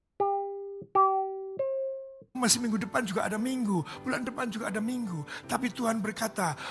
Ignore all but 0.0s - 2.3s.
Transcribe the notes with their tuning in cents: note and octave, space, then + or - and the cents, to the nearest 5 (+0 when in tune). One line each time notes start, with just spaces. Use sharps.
G4 +25
G4 -30
C5 +40